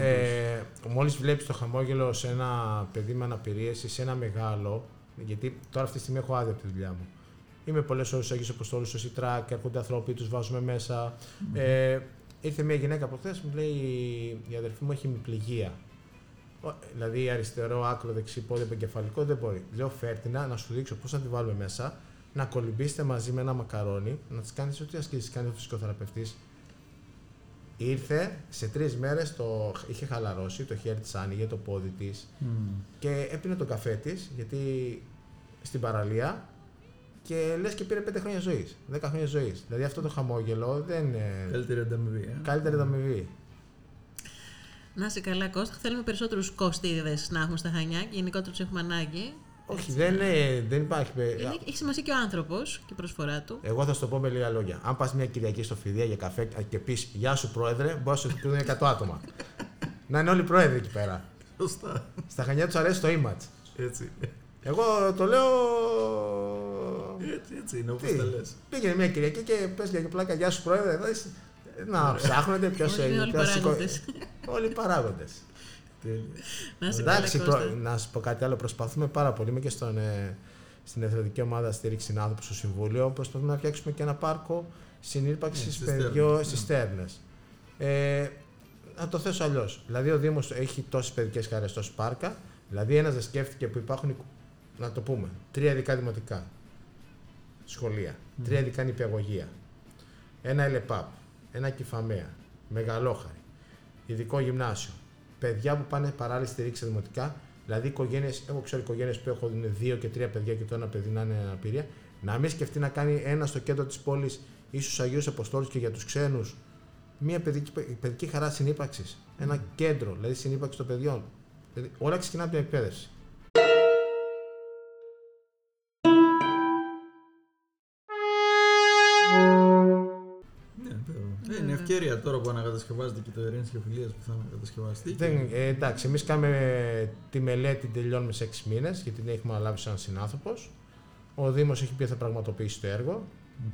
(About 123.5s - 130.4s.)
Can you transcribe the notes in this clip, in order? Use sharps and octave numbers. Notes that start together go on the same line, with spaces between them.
A#4 E5
E4
G5
G#4
F#3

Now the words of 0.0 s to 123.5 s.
Ε, Μόλις βλέπεις το χαμόγελο σε ένα παιδί με αναπηρίες ή σε ένα μεγάλο, γιατί τώρα αυτή τη στιγμή έχω άδεια από τη δουλειά μου. Είμαι πολλές ώρες στου Αγίου Αποστόλου, στο Σιτράκ, έρχονται άνθρωποι, τους βάζουμε μέσα. Ε, ήρθε μια γυναίκα από χθες, μου λέει η αδερφή μου έχει μυπληγία. Ο- Δηλαδή αριστερό, άκρο, δεξί, πόδι, επικεφαλικό δεν μπορεί. Λέω φέρτηνα να σου δείξω πώς θα τη βάλουμε μέσα, να κολυμπήσετε μαζί με ένα μακαρόνι, να της κάνεις ό,τι ασκήσεις κάνεις ο φυσικοθεραπευτής. Ήρθε σε τρεις μέρες, το είχε χαλαρώσει, το χέρι της άνοιγε, το πόδι της και έπινε τον καφέ της, γιατί στην παραλία και λες και πήρε 5 χρόνια ζωής, 10 χρόνια ζωής. Δηλαδή αυτό το χαμόγελο δεν είναι. Καλύτερη ανταμοιβή. Ε. Καλύτερη ανταμοιβή. Να είσαι καλά, Κώστα. Θέλουμε περισσότερους κοστίδε να έχουμε στα Χανιά και γενικότερα τους έχουμε ανάγκη. Όχι, δεν, είναι- δεν υπάρχει. παι- Είναι, έχει σημασία και ο άνθρωπος και η προσφορά του. Εγώ θα σου το πω με λίγα λόγια. Αν πας μια Κυριακή στο Φιδία για καφέ και πεις Γεια σου, Πρόεδρε, μπορεί να σου δουν 100 άτομα. να είναι όλοι πρόεδροι εκεί πέρα. Σωστά. Στα Χανιά τους αρέσει το image. Έτσι. Εγώ το λέω. Έτσι, έτσι είναι όπως Τι, τα λες. Πήγαινε μια Κυριακή και πες για πλάκα Γεια σου, Πρόεδρε. θα δεις, Να ψάχνετε ποιος Όλοι είναι είναι. όλοι ποιος σηκώ- παράγοντες. Όλοι οι παράγοντες. Τέλεια. Να είσαι καλά, Εντάξει, Κώστα. προ- να σου πω κάτι άλλο. Προσπαθούμε πάρα πολύ. Είμαι και στον, ε, στην εθελοντική ομάδα στήριξη συνάνθρωπου στο Συμβούλιο. Προσπαθούμε να φτιάξουμε και ένα πάρκο συνύπαρξης Ναι, στις παιδιών Στέρνες, στις Στέρνε. Ε, να το θέσω αλλιώς. Δηλαδή, ο Δήμος έχει τόσες παιδικές χαρές, τόσε πάρκα. Δηλαδή, ένας δεν σκέφτηκε που υπάρχουν, να το πούμε, τρία ειδικά δημοτικά. Σχολεία, τρία ειδικά νηπιαγωγεία, ένα ΕΛΕΠΑΠ, ένα κυφαμέα, μεγαλόχαρη, ειδικό γυμνάσιο. Παιδιά που πάνε παράλληλη στηρίξη δημοτικά, δηλαδή οικογένειες, έχω ξέρω οικογένειες που έχουν δύο και τρία παιδιά και το ένα παιδί να είναι αναπηρία, να μην σκεφτεί να κάνει ένα στο κέντρο της πόλης ή στου Αγίους Αποστόλους και για τους ξένους. Μια παιδική, παιδική χαρά συνύπαρξης. Ένα κέντρο, δηλαδή συνύπαρξη των παιδιών. Δηλαδή, όλα ξεκινάνε από την εκπαίδευση.